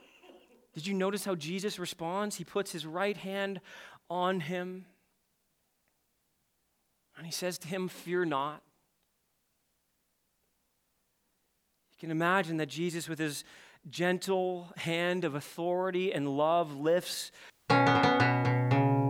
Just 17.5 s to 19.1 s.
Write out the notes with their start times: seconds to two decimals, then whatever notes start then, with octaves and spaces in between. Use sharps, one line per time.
17.70 B2 C#4
17.87 B3
17.95 B2
18.03 B3
18.20 B2 B3
18.45 B2
18.71 C#3